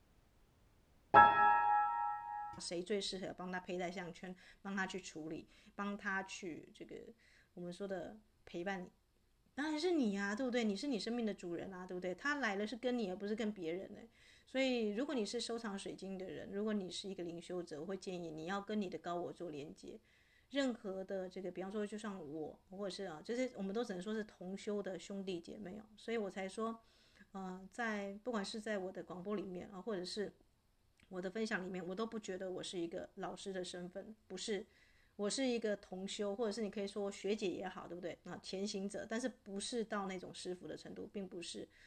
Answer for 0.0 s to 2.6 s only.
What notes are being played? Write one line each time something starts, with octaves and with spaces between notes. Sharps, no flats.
G#5 A#5 E6 G#6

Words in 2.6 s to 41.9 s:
谁最适合帮它佩戴项圈，帮它去处理，帮它去这个我们说的陪伴你？当然是你啊，对不对？你是你生命的主人啊，对不对？他来了是跟你，而不是跟别人呢。所以，如果你是收藏水晶的人，如果你是一个灵修者，我会建议你要跟你的高我做连接。任何的这个，比方说，就像我，或者是啊，就是我们都只能说是同修的兄弟姐妹哦，所以我才说。呃，在不管是在我的广播里面啊，或者是我的分享里面，我都不觉得我是一个老师的身份，不是，我是一个同修，或者是你可以说学姐也好，对不对？啊，前行者，但是不是到那种师傅的程度，并不是，